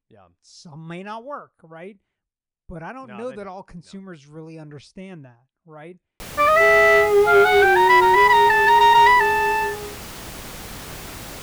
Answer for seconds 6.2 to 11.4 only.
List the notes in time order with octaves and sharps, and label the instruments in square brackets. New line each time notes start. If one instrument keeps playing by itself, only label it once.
[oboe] D5
D#5
[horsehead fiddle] G#4 [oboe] E5
[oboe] F5
F#5
[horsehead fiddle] F#4 [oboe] G5
[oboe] A#5
B5
A#5
[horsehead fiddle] G#4 [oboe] B5
[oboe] B5
A#5
A5
[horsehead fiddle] G#4 [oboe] A#5
[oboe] A#5
A#5
B5
[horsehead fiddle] G#4 [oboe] A5